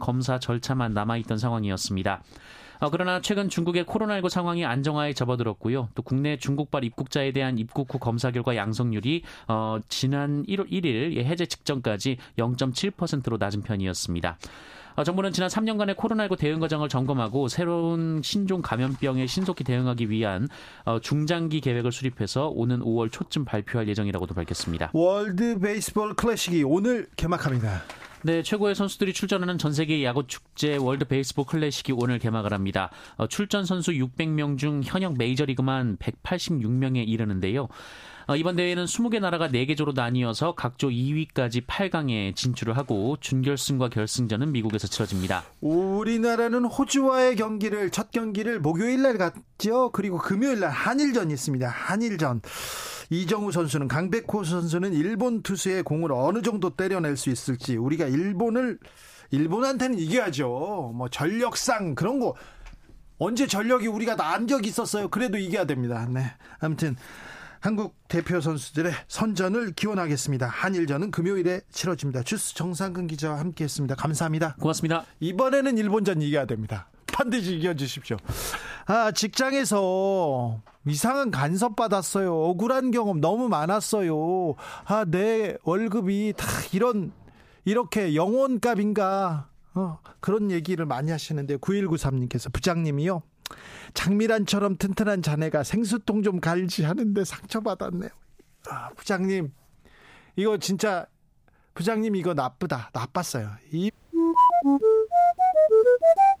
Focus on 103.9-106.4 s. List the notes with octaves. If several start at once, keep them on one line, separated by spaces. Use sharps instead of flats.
E4
B5
F5
C#4
A4
F5
F#5
D#5
A4
B4
E5
G5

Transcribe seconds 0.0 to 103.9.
검사 절차만 남아있던 상황이었습니다. 어, 그러나 최근 중국의 코로나19 상황이 안정화에 접어들었고요. 또 국내 중국발 입국자에 대한 입국 후 검사 결과 양성률이 어, 지난 1월 1일 해제 직전까지 0.7%로 낮은 편이었습니다. 어, 정부는 지난 3년간의 코로나19 대응 과정을 점검하고 새로운 신종 감염병에 신속히 대응하기 위한 어, 중장기 계획을 수립해서 오는 5월 초쯤 발표할 예정이라고도 밝혔습니다. 월드 베이스볼 클래식이 오늘 개막합니다. 네, 최고의 선수들이 출전하는 전 세계 야구 축제 월드 베이스볼 클래식이 오늘 개막을 합니다. 어, 출전 선수 600명 중 현역 메이저리거만 186명에 이르는데요. 어, 이번 대회는 20개 나라가 4개 조로 나뉘어서 각조 2위까지 8강에 진출을 하고 준결승과 결승전은 미국에서 치러집니다. 우리나라는 호주와의 경기를 첫 경기를 목요일 날 갔죠. 그리고 금요일 날 한일전이 있습니다. 한일전. 이정우 선수는 강백호 선수는 일본 투수의 공을 어느 정도 때려낼 수 있을지 우리가 일본을 일본한테는 이겨야죠. 뭐 전력상 그런 거 언제 전력이 우리가 난 적이 있었어요. 그래도 이겨야 됩니다. 네. 아무튼 한국 대표 선수들의 선전을 기원하겠습니다. 한일전은 금요일에 치러집니다. 주스 정상근 기자와 함께했습니다. 감사합니다. 고맙습니다. 이번에는 일본전 이겨야 됩니다. 반드시 이겨주십시오. 아, 직장에서 이상한 간섭 받았어요. 억울한 경험 너무 많았어요. 아, 내 월급이 다 이런, 이렇게 영혼값인가. 어, 그런 얘기를 많이 하시는데 9193님께서 부장님이요. 장미란처럼 튼튼한 자네가 생수통 좀 갈지 하는데 상처받았네요. 아, 부장님, 이거 진짜 부장님 이거 나쁘다. 나빴어요. 이